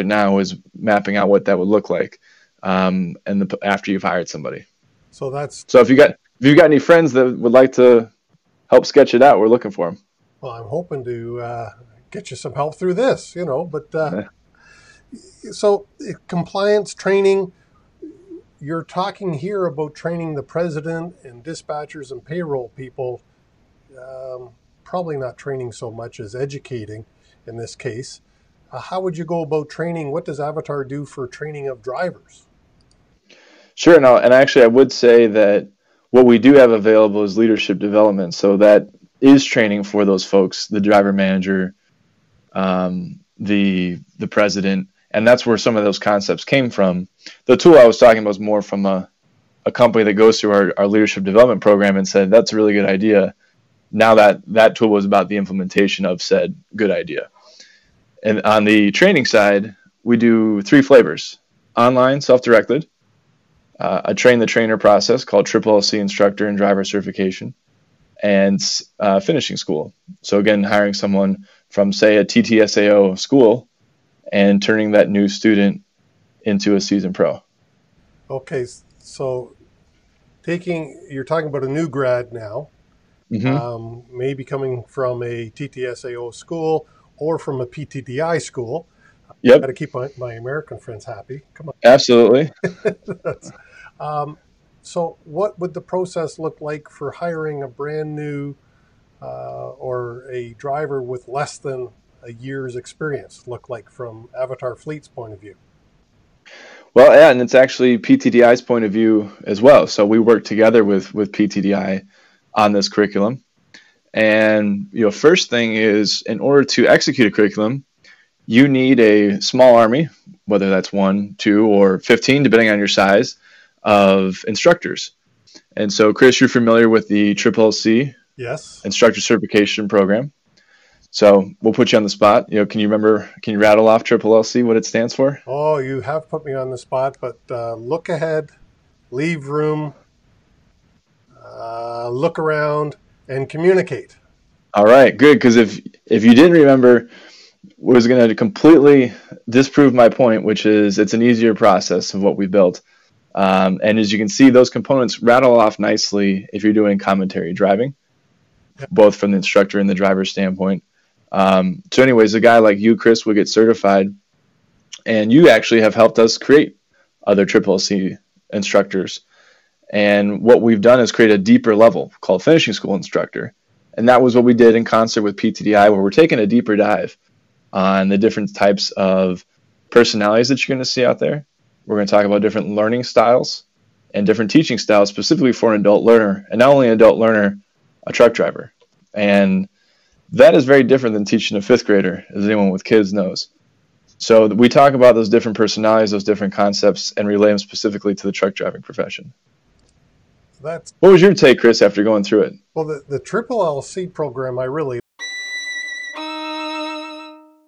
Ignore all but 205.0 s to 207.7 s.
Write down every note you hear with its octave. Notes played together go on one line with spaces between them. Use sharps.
B6
D#4 E6